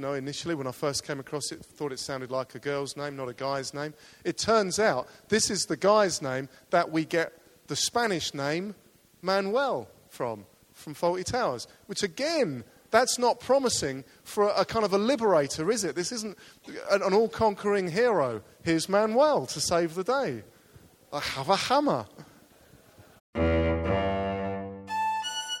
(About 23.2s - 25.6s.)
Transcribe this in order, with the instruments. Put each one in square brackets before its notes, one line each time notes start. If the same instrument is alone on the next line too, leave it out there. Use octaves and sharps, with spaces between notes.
[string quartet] E2
G2
A5
F#6